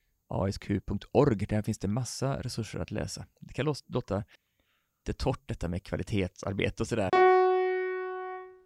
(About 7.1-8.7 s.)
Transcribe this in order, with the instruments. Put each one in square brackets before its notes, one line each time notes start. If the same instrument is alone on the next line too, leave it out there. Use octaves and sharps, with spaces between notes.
[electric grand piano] F#4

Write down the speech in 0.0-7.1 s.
ASQ.org, där finns det massa resurser att läsa. Det kan låta lite torrt detta med kvalitetsarbete och sådär.